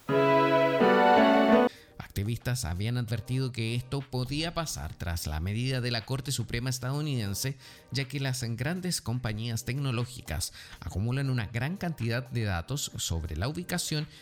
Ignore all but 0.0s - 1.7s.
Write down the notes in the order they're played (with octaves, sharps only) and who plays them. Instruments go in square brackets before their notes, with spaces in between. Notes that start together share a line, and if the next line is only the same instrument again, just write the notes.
[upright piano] C#3 [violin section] E4 B4 E5
[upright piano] G3 B3 [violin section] F#4 A4 D5 F#5 A5
[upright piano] A3 C#4
A3
B3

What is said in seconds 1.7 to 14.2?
Activistas habían advertido que esto podía pasar tras la medida de la Corte Suprema estadounidense, ya que las grandes compañías tecnológicas acumulan una gran cantidad de datos sobre la ubicación